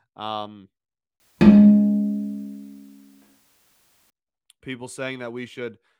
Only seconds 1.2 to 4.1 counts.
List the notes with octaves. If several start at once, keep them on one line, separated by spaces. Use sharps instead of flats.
G#3 C#4